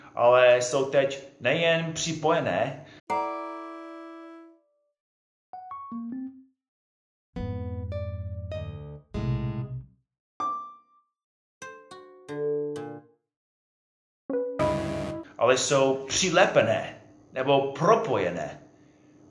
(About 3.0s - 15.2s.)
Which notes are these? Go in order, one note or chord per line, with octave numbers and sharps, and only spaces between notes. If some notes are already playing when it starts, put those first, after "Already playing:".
E4 A4 D5 F#5 A#5
F#5
C#6
A#3
C4
F2 G#2 B3
D5
D2 D#5
B1 A2 C3 G#3
D6
C5
F#4
D3
A#2
C#4 B4
D2 G2 C#3 E4 D#5